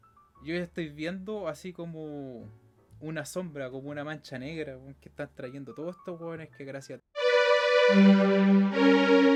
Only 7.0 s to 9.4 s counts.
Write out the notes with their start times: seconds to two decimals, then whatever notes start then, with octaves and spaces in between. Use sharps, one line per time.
7.14 B4 D5
7.88 G3
8.70 C#4 A#4